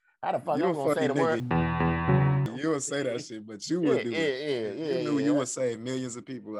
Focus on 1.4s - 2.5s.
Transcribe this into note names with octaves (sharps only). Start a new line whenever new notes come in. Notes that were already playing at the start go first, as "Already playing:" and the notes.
Already playing: B2
E2
E2
C#3 F#3